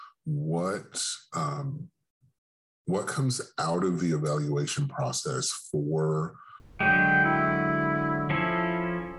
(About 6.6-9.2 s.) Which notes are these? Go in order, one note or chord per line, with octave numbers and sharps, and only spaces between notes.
D3 F#3 G#3 G5
E4
F3 C#4 E4 A4